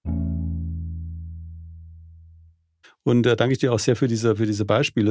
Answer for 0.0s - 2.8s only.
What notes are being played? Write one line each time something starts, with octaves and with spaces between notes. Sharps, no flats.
E1 E2 A3 C#4